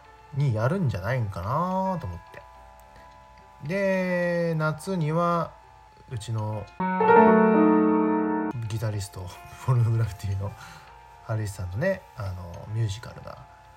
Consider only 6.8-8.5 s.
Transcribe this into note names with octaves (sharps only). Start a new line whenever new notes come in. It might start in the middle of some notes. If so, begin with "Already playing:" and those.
Already playing: F#3 F#4
A4
A#4
A3 A4
F#3 F#4
D#4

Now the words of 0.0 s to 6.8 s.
にやるんじゃないんかなと思って。で夏にはうちの